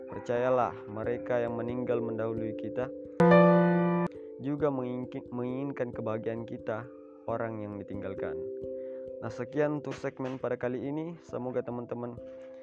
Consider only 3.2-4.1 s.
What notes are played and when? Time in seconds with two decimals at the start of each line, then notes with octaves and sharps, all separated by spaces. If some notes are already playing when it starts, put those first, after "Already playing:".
Already playing: F3 B4
3.31 D5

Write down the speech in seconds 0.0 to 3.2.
Percayalah, mereka yang meninggal mendahului kita